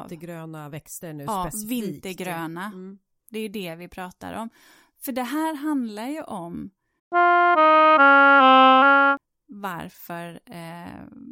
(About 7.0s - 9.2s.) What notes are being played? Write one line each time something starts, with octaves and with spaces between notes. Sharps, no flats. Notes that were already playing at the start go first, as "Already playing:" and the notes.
F4
D#4
C#4
C4
C#4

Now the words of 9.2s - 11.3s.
varför eh,